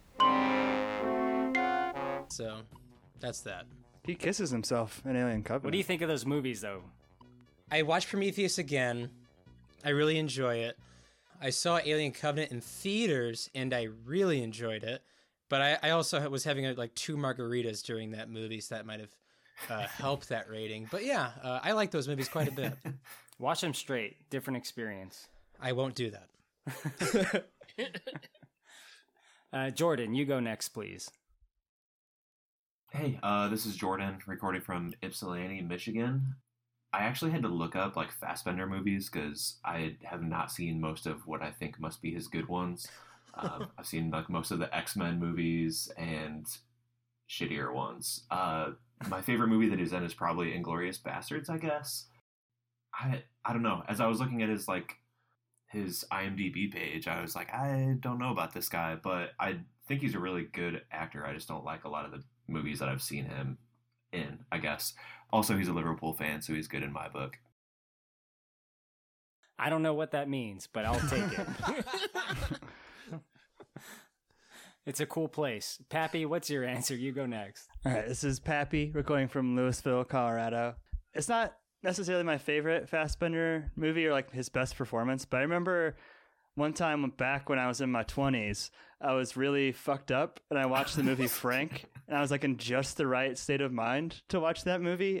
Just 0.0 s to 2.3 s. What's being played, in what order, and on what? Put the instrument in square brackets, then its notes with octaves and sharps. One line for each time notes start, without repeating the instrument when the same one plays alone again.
[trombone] G#2 [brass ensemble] D3 F#3 G3 [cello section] C4 [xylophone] C6 F#7
[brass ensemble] A3 F#4
[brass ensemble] C#3 F#5 [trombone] F4 [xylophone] C7
[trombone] C#3 [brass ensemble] F3 C4 C#4